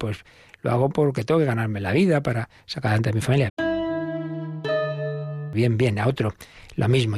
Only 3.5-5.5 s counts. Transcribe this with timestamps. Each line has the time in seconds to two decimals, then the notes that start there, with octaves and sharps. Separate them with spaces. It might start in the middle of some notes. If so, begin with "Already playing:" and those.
3.58 G1 E4
3.89 D#3
4.64 D3 A4 D#5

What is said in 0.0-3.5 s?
Pues lo hago porque tengo que ganarme la vida para sacar adelante a mi familia.